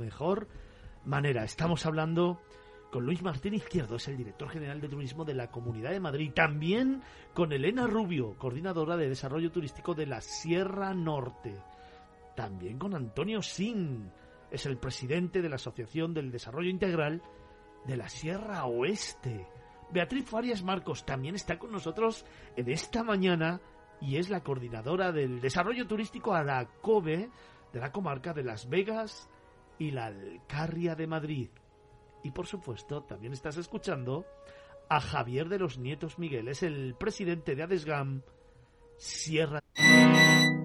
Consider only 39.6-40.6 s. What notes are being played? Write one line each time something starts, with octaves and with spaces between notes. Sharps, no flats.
D#3 F#3 B3 D#4 B6
B6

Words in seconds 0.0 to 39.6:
mejor manera. Estamos hablando con Luis Martín Izquierdo, es el director general de turismo de la Comunidad de Madrid. También con Elena Rubio, coordinadora de desarrollo turístico de la Sierra Norte. También con Antonio Sin, es el presidente de la Asociación del Desarrollo Integral de la Sierra Oeste. Beatriz Farias Marcos también está con nosotros en esta mañana y es la coordinadora del desarrollo turístico a la COBE de la comarca de Las Vegas y la Alcarria de Madrid. Y por supuesto, también estás escuchando a Javier de los Nietos Miguel, es el presidente de Adesgam, Sierra